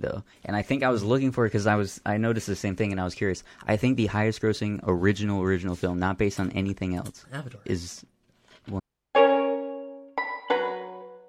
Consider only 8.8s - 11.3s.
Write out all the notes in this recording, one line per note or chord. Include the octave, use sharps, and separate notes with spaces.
C#4 A#4 C#5 G#5
B5
F#3 B4 A#5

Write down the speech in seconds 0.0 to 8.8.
though, and I think I was looking for it because I was I noticed the same thing and I was curious. I think the highest grossing original original film, not based on anything else, Avatar. is well,